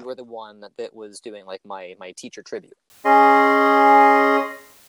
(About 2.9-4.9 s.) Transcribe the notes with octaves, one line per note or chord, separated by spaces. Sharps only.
C#4 G#4 D#5 C6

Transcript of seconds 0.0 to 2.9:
you were the one that, that was doing like my, my teacher tribute.